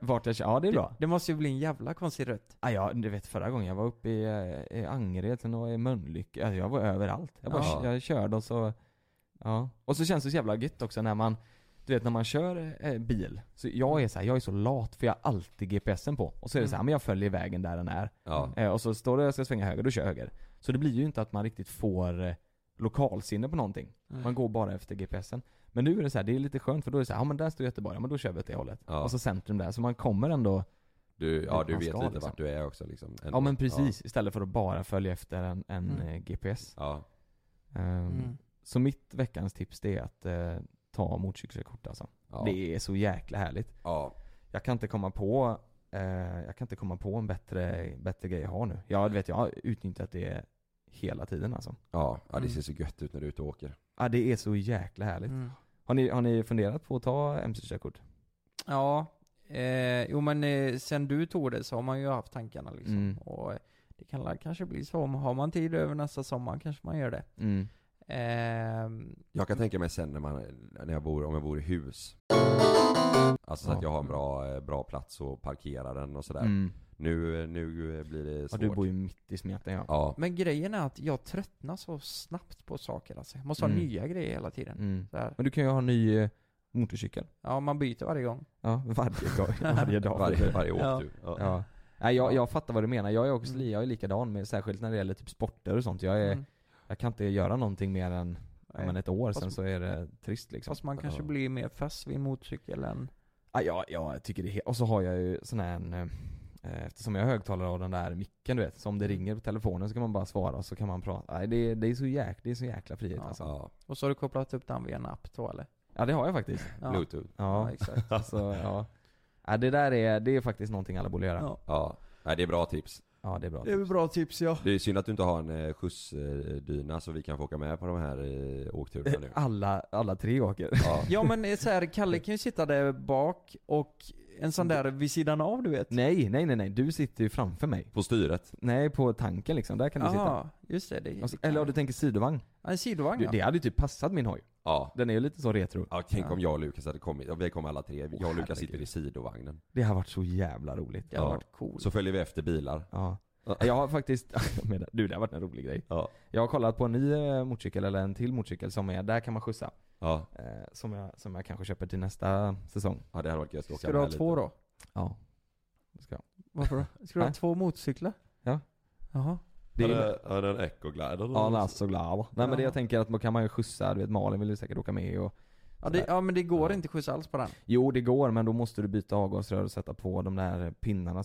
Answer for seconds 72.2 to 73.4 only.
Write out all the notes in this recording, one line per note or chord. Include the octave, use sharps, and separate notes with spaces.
C2 A2 F3 C#6
A3 D#4 F#4 G4
B3 C4 D#4 E4 A4
E3 B3 C4
C3 A#3 C4 F#5 D6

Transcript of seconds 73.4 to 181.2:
Alltså så Ja. att jag har en bra, eh, bra plats att parkera den och sådär. Mm. Nu, nu blir det Ja svårt. du bor ju mitt i smeten ja. Ja. men grejen är att jag tröttnar så snabbt på saker alltså. Jag måste ha Mm. nya grejer hela tiden. Mm. Men du kan ju ha en ny eh, motorcykel. Ja, man byter varje gång. Ja, varje dag. Varje dag. Varje, varje år Ja. du. Ja. Ja. Nej jag, jag fattar vad du menar, jag är också Mm. jag är likadan med, särskilt när det gäller typ sporter och sånt. Jag är, Mm. jag kan inte göra någonting mer än, ja, Nej. men ett år, Fast- sen så är det trist liksom. Fast man kanske Ja. blir mer fast vid motorcykel än... Ja, ja, ja, jag tycker det är he- Och så har jag ju sån här, eh, eftersom jag har högtalare och den där micken du vet, så om det ringer på telefonen så kan man bara svara och så kan man prata. Nej det, är- det är så jäk, det är så jäkla frihet Ja. alltså. Ja. Och så har du kopplat upp den via en app då eller? Ja det har jag faktiskt. Ja. Bluetooth. Ja, Ja, exakt. så ja. ja. det där är, det är faktiskt någonting alla borde göra. Ja, Ja. Ja. Nej det är bra tips. Det är bra. Det är väl bra tips ja. Det är synd att du inte har en eh, skjutsdyna så vi kan få åka med på de här eh, åkturerna nu. Alla, alla tre åker. Ja. Ja men eh, så här, Kalle kan ju sitta där bak och en sån där vid sidan av du vet. Nej, nej, nej, nej. Du sitter ju framför mig. På styret. Nej, på tanken liksom. Där kan du sitta. Jaha, just det. det, eller om du tänker sidovagn. Ja, en sidovagn Du, ja. det hade ju typ passat min hoj. Ja. Den är ju lite så retro. Ja, tänk Ja. om jag och Lukas hade kommit, vi kommer alla tre, jag och Lukas herregud. sitter i sidovagnen. Det har varit så jävla roligt. Det hade Ja. varit coolt. Så följer vi efter bilar. Ja. Jag har faktiskt, du det har varit en rolig grej. Ja. Jag har kollat på en ny eh, motorcykel, eller en till motorcykel som är, där kan man skjutsa. Ja. Eh, som, jag, som jag kanske köper till nästa säsong. Ja det hade varit gött att åka Ska du ha två lite. då? Ja. Ska jag. Varför då? Ska du ha två motorcyklar? Ja. Jaha. Det är, är, han är en ekoglider. ja, så glad. Nej men det Ja. jag tänker att man kan man ju skjutsa, du vet Malin vill ju säkert åka med och Ja, det, ja men det går inte skjuts alls på den. Jo det går men då måste du byta avgasrör och sätta på de där pinnarna